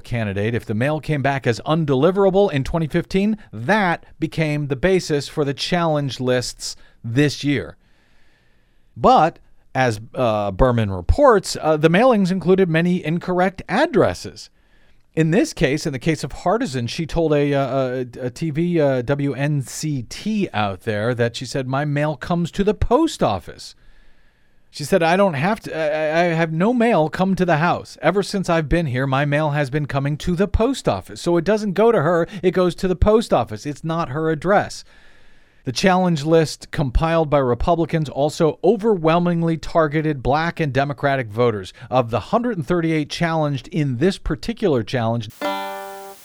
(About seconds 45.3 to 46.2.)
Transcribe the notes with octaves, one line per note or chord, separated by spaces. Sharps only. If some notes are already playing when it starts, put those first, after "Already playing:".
G3 D4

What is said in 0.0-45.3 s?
candidate. If the mail came back as undeliverable in 2015, that became the basis for the challenge lists this year. But as uh, Berman reports, uh, the mailings included many incorrect addresses. In this case, in the case of Hardison, she told a, uh, a, a TV uh, WNCT out there that she said, My mail comes to the post office. She said, I don't have to, I, I have no mail come to the house. Ever since I've been here, my mail has been coming to the post office. So it doesn't go to her, it goes to the post office. It's not her address. The challenge list compiled by Republicans also overwhelmingly targeted black and Democratic voters. Of the 138 challenged in this particular challenge,